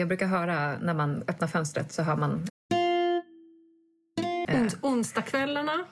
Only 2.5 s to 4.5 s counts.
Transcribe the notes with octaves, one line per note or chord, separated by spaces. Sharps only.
F4
E4
F4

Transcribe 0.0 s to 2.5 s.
Jag brukar höra när man öppnar fönstret så hör man...